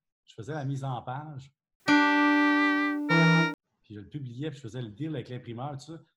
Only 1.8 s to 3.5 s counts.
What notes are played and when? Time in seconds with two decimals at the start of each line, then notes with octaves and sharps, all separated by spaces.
1.88 D4 G4
3.10 E3 A#4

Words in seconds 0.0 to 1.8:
je faisais la mise en page,